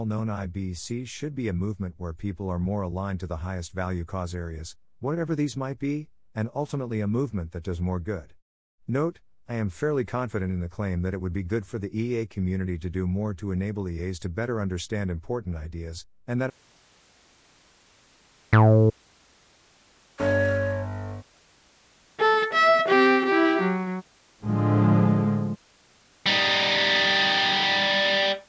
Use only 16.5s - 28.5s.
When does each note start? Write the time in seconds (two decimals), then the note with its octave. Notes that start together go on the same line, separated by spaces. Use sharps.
18.53 A2
20.20 G1 C#5
22.20 A4
22.54 E5
22.88 C4 G4
23.26 E4 G4
23.61 F#3
24.43 A2 D3 F3 G#3
26.26 G3 D#4